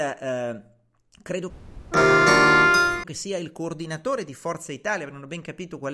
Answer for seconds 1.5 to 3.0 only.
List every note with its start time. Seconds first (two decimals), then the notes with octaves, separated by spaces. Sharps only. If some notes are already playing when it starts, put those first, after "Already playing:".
1.94 D#2 C3 F4
2.27 D#2 D4 F#4
2.74 D#6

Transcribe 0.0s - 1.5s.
eh, credo